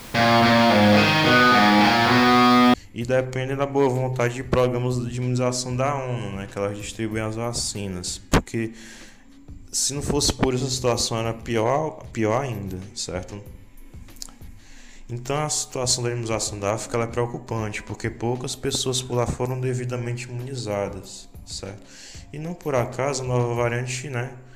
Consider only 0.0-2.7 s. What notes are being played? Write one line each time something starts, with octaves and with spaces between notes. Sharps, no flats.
A#2
A#2
G#2
C#3
D#3
B2
G#2
A#2
B2